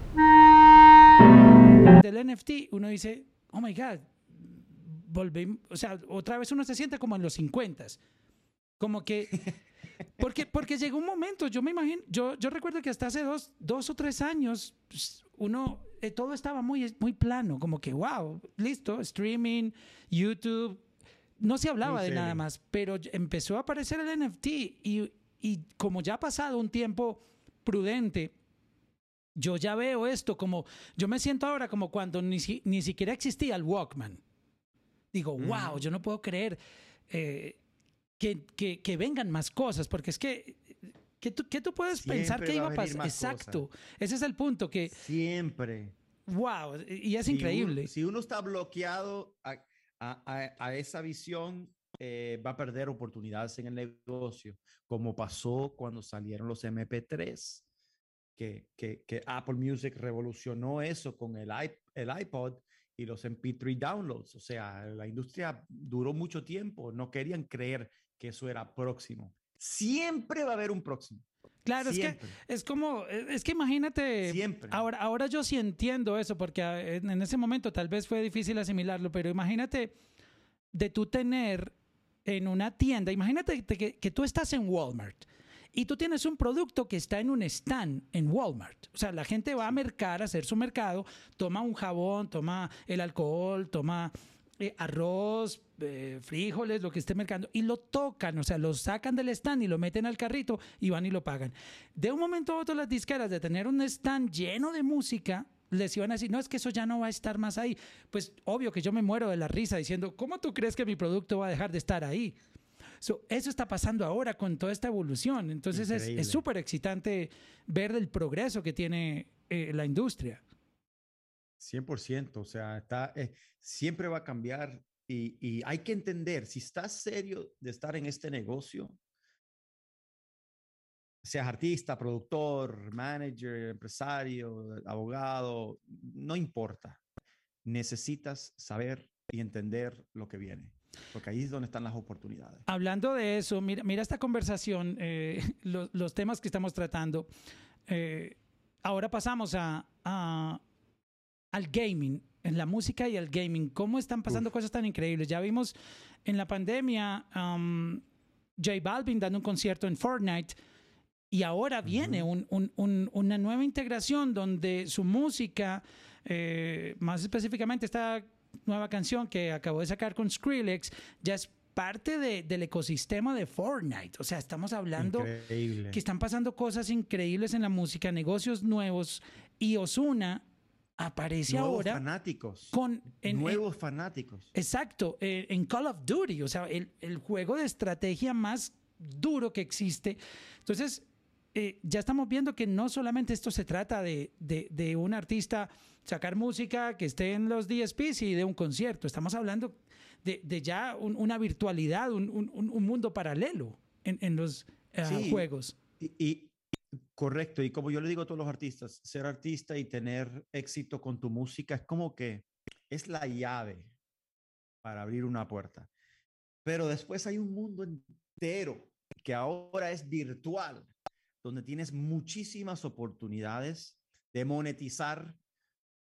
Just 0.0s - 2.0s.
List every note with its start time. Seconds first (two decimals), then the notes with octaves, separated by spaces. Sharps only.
0.16 D#4
1.19 B2 G3 A3
1.85 F3 F#3 G5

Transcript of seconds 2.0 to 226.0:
del NFT, uno dice, oh my God, volvemos, o sea, otra vez uno se siente como en los 50 como que, porque, porque llegó un momento, yo me imagino, yo, yo recuerdo que hasta hace dos, dos o tres años, pues, uno, eh, todo estaba muy, muy plano, como que, wow, listo, streaming, YouTube, no se hablaba de nada más, pero empezó a aparecer el NFT y, y como ya ha pasado un tiempo prudente, yo ya veo esto como, yo me siento ahora como cuando ni, ni siquiera existía el Walkman. Digo, wow, yo no puedo creer eh, que, que, vengan más cosas, porque es que, que tú, tú puedes pensar que iba a pasar. Exacto, ese es el punto que... Siempre. Wow, y es increíble. si uno está bloqueado a, a, a esa visión, eh, va a perder oportunidades en el negocio, como pasó cuando salieron los MP3, que, que, que Apple Music revolucionó eso con el, el iPod y los MP3 downloads. O sea, la industria duró mucho tiempo, no querían creer que eso era próximo. Siempre va a haber un próximo. Claro, es que es como, es que imagínate, Siempre. Ahora, ahora yo sí entiendo eso, porque ah, en ese momento tal vez fue difícil asimilarlo, pero imagínate de tú tener en una tienda, imagínate que, tú estás en Walmart y tú tienes un producto que está en un stand en Walmart. O sea, la gente va a mercar, a hacer su mercado, toma un jabón, toma el alcohol, toma eh, arroz, eh, frijoles, lo que esté mercando, y lo tocan, o sea, lo sacan del stand y lo meten al carrito y van y lo pagan. De un momento a otro las disqueras de tener un stand lleno de música, les iban a decir, no, es que eso ya no va a estar más ahí. Pues obvio que yo me muero de la risa diciendo, ¿cómo tú crees que mi producto va a dejar de estar ahí? Eso está pasando ahora con toda esta evolución. Entonces es súper excitante ver el progreso que tiene eh, la industria. 100%, o sea, está, eh, siempre va a cambiar y, y hay que entender, si estás serio de estar en este negocio, seas artista, productor, manager, empresario, abogado, no importa. necesitas saber y entender lo que viene. Porque ahí es donde están las oportunidades. Hablando de eso, mira, mira esta conversación, eh, los, temas que estamos tratando. Eh, ahora pasamos a, al gaming, en la música y el gaming. ¿Cómo están pasando cosas tan increíbles? Ya vimos en la pandemia um, J Balvin dando un concierto en Fortnite. Y ahora viene una nueva integración donde su música, eh, más específicamente esta nueva canción que acabó de sacar con Skrillex, ya es parte del ecosistema de Fortnite. O sea, estamos hablando que están pasando cosas increíbles en la música, negocios nuevos y Osuna aparece nuevos ahora fanáticos con nuevos fanáticos. Exacto, eh, en Call of Duty, o sea, el, el, juego de estrategia más duro que existe. Entonces, eh, ya estamos viendo que no solamente esto se trata de, de, un artista sacar música que esté en los DSPs y de un concierto. Estamos hablando de, de ya una virtualidad, un, un, mundo paralelo en, en los eh, juegos. Y, y, correcto, y como yo le digo a todos los artistas, ser artista y tener éxito con tu música es como que es la llave para abrir una puerta. Pero después hay un mundo entero que ahora es virtual donde tienes muchísimas oportunidades de monetizar